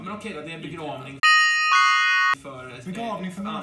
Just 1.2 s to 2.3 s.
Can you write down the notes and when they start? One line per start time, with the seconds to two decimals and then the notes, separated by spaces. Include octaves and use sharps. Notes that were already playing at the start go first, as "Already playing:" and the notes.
1.23 D#6 A#6 D#7 F#7
1.72 C#6 F#6 C7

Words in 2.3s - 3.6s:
för... eh, Begravning för mina